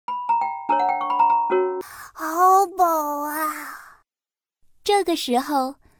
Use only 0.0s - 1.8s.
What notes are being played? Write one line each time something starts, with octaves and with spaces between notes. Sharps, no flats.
B5
A#5
G5
D4 A#4 C#5 A#5
F#5
G5
C#6
B5
A#5
A#5
C#4 F#4 A#4 C#5